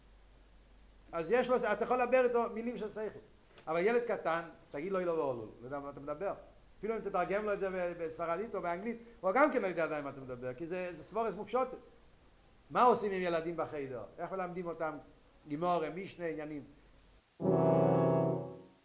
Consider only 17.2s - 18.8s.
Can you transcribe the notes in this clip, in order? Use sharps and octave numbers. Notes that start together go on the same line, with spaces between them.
F#2 C3 E3 F#3